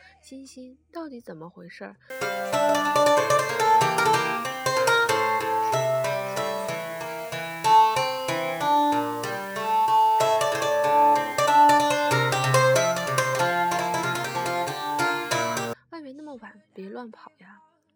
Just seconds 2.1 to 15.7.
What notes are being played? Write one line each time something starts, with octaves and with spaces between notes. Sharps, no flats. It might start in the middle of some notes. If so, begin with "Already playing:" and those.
Already playing: C4
G3 F5
D4 E5
E5
D5
D4
D5
D5
A2 C5
D5
C5
A#3
A4
E3 G4
A#4
A4
A#3 G4
C4
C5
A#2
A#4
A2 C5
A2
C3 E5
G3
A2 E5
E3
A#3
E3
A3
C4
E3
D4
A#2
G3
A3
A3
A2 E5
D5
A2 C5
D5
D3
C4
D5
D4 E5
D5
D4
C5
C3 A#4
G4
C3
C5
F3 E5
D5
C3
C5
G4
F3 F4
A#3 F4
E4
E4
C3 F4
F4
G4
F3
F4
D3 G4
A#3 F4
A#2 E4
G4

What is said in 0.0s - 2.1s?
：“欣欣，到底怎么回事？